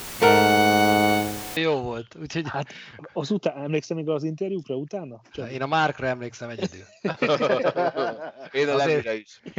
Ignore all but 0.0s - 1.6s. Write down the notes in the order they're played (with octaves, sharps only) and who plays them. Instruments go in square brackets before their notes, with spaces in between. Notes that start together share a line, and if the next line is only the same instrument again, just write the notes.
[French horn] G#2 [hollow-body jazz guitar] A3 A#4 [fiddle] F#5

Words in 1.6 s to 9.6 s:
jó volt. Úgyhogy... Hát az után, emlékszem még az interjúkra utána? Csak... Én a Márkra emlékszem egyedül. én a Lemire is.